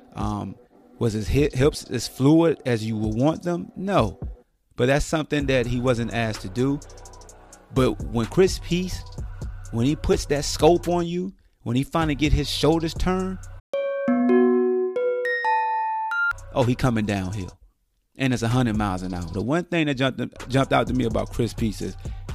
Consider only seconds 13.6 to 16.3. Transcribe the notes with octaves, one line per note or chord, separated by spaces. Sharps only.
C#5
B3
F#4
B4
A#6
A5
F6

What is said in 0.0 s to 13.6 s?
Um, was his hips as fluid as you would want them? No. But that's something that he wasn't asked to do. But when Chris Peace, when he puts that scope on you, when he finally get his shoulders turned,